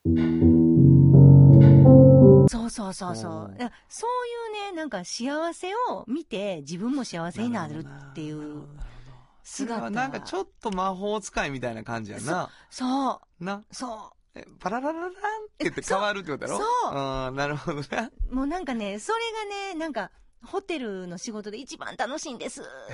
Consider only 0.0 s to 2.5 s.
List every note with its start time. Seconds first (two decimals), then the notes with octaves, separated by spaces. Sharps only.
0.05 E2
0.41 E2
0.76 F#1
1.13 F#1
1.49 A2
1.85 C4
2.22 G3